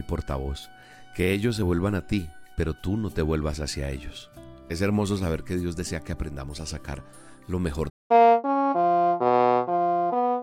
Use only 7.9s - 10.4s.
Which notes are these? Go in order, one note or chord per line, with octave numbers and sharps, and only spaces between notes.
A#3
C#4
F3
B2
F3
B3